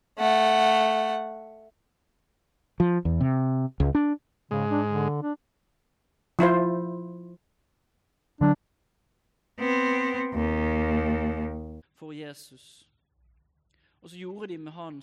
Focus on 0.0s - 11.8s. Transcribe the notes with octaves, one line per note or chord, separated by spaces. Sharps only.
A3 F#5
F3
E2
C3
C#2
D4
G#2 C#3 G#3
D4
D3
D4
F3 E4 F4 C5
D3 F#3 D4
B3 C4
D#2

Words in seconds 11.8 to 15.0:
for Jesus. Og så gjorde de med han